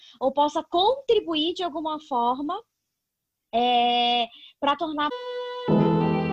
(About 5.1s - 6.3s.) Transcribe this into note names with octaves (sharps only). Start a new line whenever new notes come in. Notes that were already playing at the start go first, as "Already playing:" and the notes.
Already playing: B4
E3 G#3 B3 A4
G4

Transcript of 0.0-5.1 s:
ou possa contribuir de alguma forma para tornar a